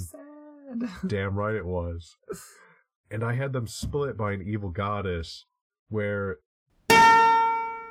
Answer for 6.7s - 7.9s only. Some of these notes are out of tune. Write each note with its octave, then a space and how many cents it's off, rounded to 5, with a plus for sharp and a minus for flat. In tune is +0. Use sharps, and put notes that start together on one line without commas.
A#4 -40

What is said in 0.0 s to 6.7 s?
So sad. Damn right it was. And I had them split by an evil goddess where,